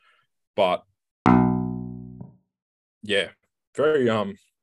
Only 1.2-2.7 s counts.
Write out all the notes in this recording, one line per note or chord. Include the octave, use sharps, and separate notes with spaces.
B1